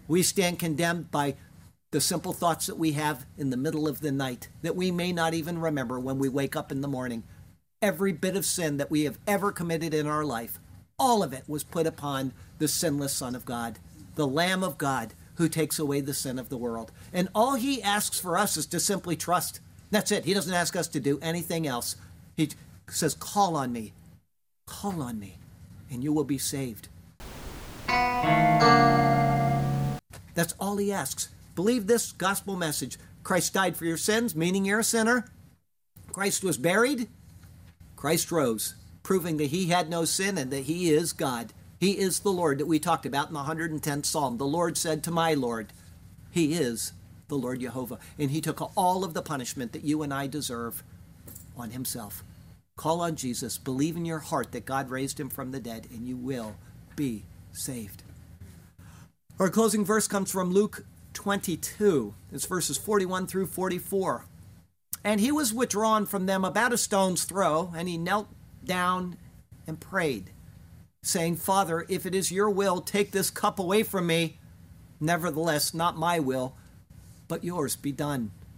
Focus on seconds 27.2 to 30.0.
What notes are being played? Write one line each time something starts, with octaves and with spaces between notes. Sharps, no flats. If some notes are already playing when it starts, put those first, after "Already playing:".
B3 F4 F#5
D#3 E3 A3 F5
C#2 D3 F3 A#3 D4